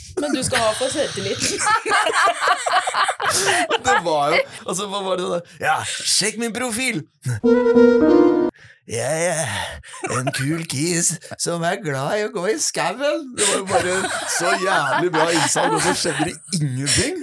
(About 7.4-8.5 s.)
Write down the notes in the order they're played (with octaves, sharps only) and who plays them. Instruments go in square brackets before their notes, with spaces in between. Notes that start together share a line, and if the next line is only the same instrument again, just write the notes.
[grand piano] B3 [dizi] A#4
[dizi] B4
A#4
[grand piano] B3 [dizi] A#4
[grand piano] D#4
[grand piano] D4 [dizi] F4